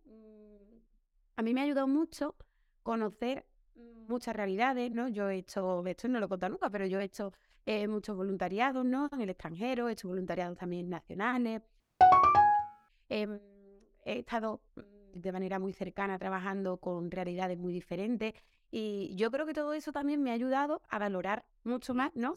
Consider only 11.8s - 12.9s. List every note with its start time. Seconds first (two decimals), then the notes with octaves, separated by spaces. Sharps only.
12.01 F#5
12.12 C#6
12.23 D6
12.35 G#5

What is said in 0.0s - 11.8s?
Mm, a mí me ha ayudado mucho conocer muchas realidades, ¿no? Yo he hecho, esto no lo he contado nunca, pero yo he hecho eh, muchos voluntariados, ¿no? En el extranjero, he hecho voluntariados también nacionales,